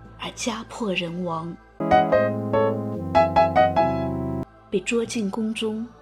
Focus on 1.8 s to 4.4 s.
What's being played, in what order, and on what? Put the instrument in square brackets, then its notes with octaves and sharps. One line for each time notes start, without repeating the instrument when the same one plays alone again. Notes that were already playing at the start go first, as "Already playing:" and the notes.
Already playing: [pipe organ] E3 G#3 C#4 E4 G#4
[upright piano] D#5 F#5
[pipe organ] A2 G#3 C4 [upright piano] C5 D#5
[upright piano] A4 C#5
[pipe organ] F#2 E3 C4
[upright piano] E5 G#5
E5 G#5
D#5 F#5
[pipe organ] E2 C3 F#3 C4 E4 [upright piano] E5 G#5